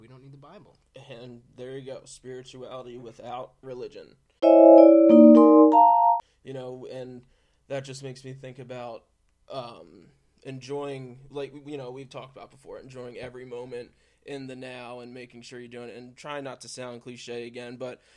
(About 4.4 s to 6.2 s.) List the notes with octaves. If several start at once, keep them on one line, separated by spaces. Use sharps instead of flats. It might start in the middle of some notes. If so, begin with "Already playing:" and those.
E4 C5 C#5 D#5 E5 G#5
E4 C#5 D5
A#3 D#4 D5
D#4 A#4 D5 G#5 C6
F5 A5 A#5